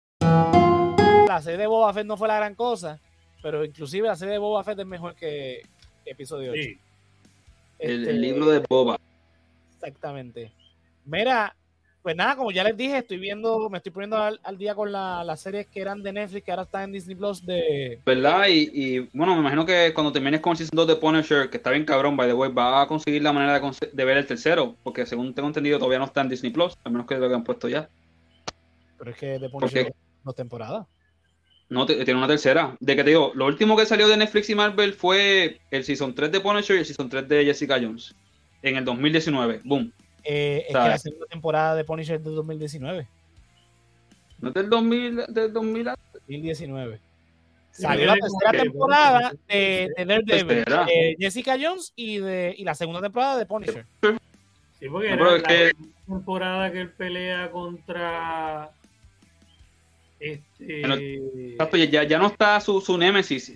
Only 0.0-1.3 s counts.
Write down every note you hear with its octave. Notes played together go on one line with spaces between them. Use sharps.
E3
F4
G#4